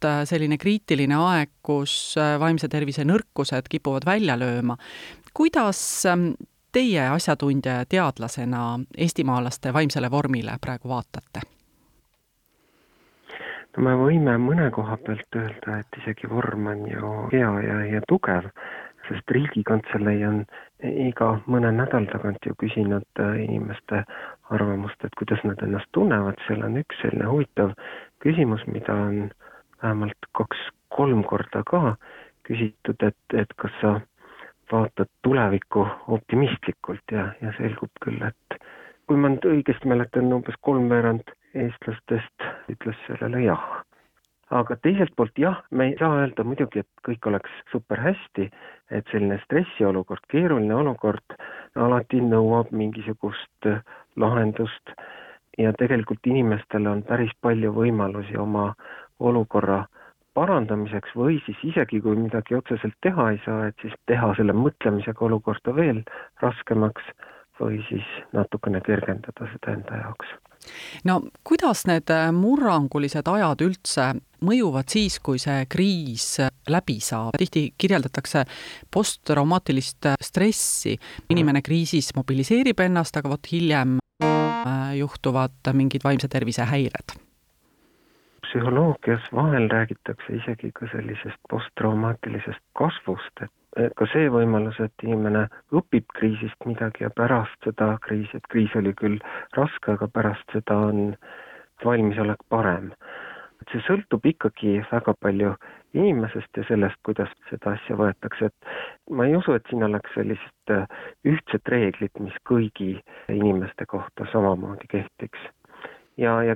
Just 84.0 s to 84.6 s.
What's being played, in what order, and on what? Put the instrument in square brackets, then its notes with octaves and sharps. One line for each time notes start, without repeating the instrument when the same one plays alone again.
[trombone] D#3 [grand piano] A#3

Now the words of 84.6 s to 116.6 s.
äh, juhtuvad mingid vaimse tervise häired. Psühholoogias vahel räägitakse isegi ka sellisest posttraumaatilisest kasvust, et ka see võimalus, et inimene õpib kriisist midagi ja pärast seda kriisi, et kriis oli küll raske, aga pärast seda on valmisolek parem. et see sõltub ikkagi väga palju inimesest ja sellest, kuidas seda asja võetakse, et ma ei usu, et siin oleks sellist äh, ühtset reeglit, mis kõigi inimeste kohta samamoodi kehtiks. ja, ja